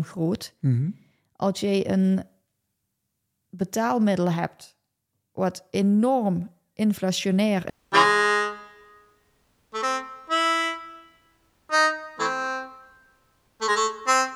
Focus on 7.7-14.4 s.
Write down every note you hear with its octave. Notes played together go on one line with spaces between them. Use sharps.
C#3 E3 G#3
A3
C4
E4
D#4
E3 A3 C4
A3
G#3
A3
C4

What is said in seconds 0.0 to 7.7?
groot. Mm Als jij een betaalmiddel hebt wat enorm inflationair